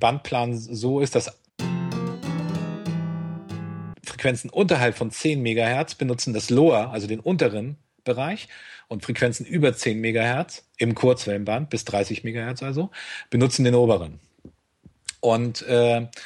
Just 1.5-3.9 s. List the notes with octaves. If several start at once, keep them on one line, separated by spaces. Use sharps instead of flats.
E2 C3 F3 A3
A#3
B3
D2 C3 E3 C#4
D4
G3
G#3
G#2 E3 G3
G#2 E3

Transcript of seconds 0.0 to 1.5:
Bandplan so ist, dass